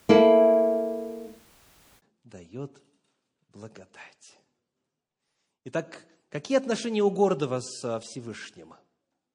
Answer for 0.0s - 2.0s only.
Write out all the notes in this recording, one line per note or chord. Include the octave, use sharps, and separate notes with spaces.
A#3 E4 A4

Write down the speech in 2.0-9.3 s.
дает благодать. Итак, Какие отношения у гордого с Всевышним?